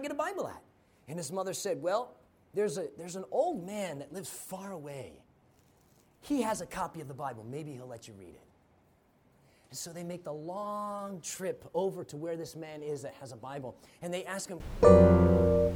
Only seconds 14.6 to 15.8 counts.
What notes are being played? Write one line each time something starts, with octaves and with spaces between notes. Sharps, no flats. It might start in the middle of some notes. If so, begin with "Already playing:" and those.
F2 F#3 G4 A#4 B4 D5